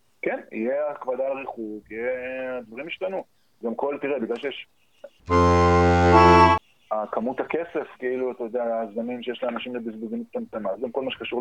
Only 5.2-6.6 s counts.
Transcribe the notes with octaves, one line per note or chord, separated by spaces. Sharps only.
F2 C6
E4 A5 C#6